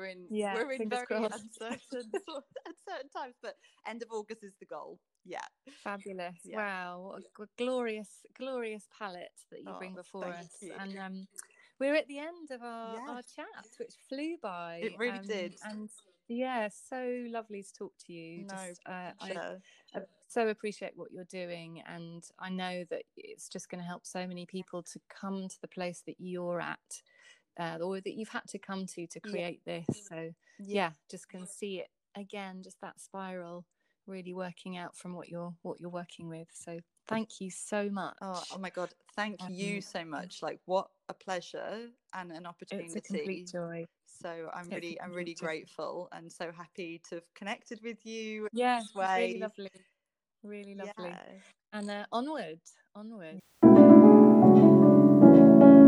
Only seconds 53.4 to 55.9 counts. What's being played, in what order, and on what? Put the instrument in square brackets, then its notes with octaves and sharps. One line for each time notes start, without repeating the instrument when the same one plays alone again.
[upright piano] C#2 B2 A3 E4
D4
E4
G#4
F#2 C#3 G#3 F#4
E4
D4
F#2 E3 A3 C#4
C#4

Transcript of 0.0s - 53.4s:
in Yeah, we're in very crossed. uncertain uncertain times but end of august is the goal yeah Fabulous! Yeah. Wow, what a g- glorious, glorious palette that you Oh, bring before us, you. and um, we're at the end of our, our chat, which flew by. It really um, did. and yeah, so lovely to talk to you. No, Just, uh, I. I so appreciate what you're doing, and I know that it's just going to help so many people to come to the place that you're at, uh, or that you've had to come to to Yeah. create this. So yeah. just can see it again, just that spiral really working out from what you're what you're working with. So thank you so much. Oh, oh my god thank you Um, so much like what a pleasure and an opportunity. it's a complete joy. so i'm It's really i'm really grateful and so happy to have connected with you Yeah, really lovely. Really lovely. Yeah. And uh, onward, onward.